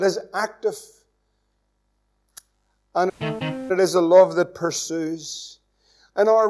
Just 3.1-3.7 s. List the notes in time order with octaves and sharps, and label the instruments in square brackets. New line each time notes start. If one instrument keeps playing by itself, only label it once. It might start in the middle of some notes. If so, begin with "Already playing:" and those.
[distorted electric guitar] D#3 [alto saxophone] A3
[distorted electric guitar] D#3 [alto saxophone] C4